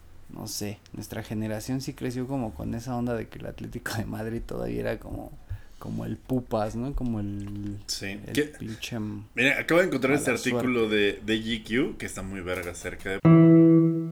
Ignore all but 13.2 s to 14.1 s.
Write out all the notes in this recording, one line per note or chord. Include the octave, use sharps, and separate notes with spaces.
E3